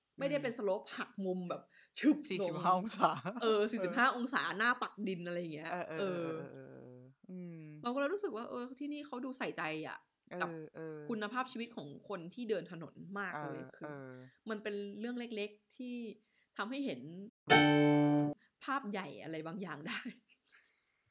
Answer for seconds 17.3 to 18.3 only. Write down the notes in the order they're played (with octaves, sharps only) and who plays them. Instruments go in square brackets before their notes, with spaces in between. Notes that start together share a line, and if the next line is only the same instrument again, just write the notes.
[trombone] D3 [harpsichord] A4 F#5 G5